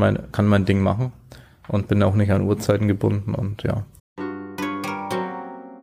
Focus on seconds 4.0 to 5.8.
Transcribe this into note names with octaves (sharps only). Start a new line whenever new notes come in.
G2 F4 F#4
G2 F4 B4 C#5
G3 A#4 C#5
F#3 A#3 C4 C#4 F#4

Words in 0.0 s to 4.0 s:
mein, kann mein Ding machen und bin auch nicht an Uhrzeiten gebunden und ja,